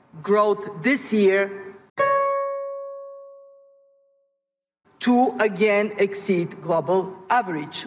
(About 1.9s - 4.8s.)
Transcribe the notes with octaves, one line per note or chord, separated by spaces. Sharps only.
C#5 A#6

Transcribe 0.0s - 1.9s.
growth this year